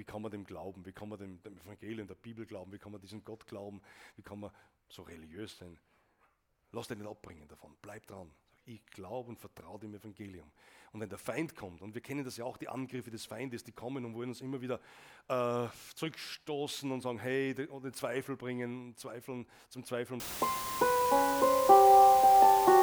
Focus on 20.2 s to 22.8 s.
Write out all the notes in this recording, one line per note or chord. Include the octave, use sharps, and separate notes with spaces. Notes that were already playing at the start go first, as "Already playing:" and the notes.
C6
B4
C#4
C5
G4
G5
A5
F#4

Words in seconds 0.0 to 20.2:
kann man dem glauben? Wie kann man dem, dem Evangelium, der Bibel glauben? Wie kann man diesem Gott glauben? Wie kann man so religiös sein? Lass dich nicht abbringen davon. Bleib dran. Ich glaube und vertraue dem Evangelium. Und wenn der Feind kommt, und wir kennen das ja auch, die Angriffe des Feindes, die kommen und wollen uns immer wieder äh, zurückstoßen und sagen, hey, und den Zweifel bringen, Zweifeln, zum Zweifeln